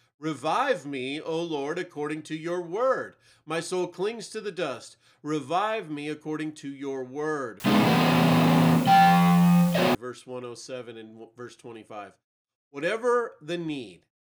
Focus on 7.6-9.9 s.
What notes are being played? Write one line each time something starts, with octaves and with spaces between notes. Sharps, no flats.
G#3 A3 B3 D4 D#4 G#4
E3 B3 C#4 G4 A#4 C5
F3 G5
B3 F#4 C5 C#5 D#5